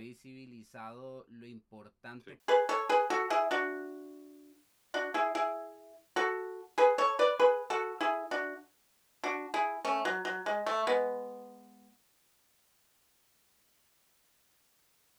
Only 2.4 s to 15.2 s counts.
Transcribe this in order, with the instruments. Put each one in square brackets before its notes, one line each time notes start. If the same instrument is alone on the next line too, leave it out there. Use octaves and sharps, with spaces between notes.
[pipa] G#4 B4
A4 C#5
G#4 B4
F#4 A4
E4 G#4
D4 F#4
D4 F#4
E4 G#4
E4 G#4
F#4 A4
G#4 B4
A4 C#5
B4 D5
G#4 B4
F#4 A4
E4 G#4
D4 F#4
D4 F#4
E4 G#4
A3 C#4
F#3
F#3
G#3
A3
G#3 B3